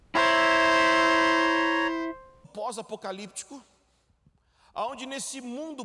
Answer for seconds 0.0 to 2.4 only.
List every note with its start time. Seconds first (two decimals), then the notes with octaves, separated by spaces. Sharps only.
0.15 E4 C5 C#5 A#5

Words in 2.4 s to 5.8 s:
pós-apocalíptico, onde nesse mundo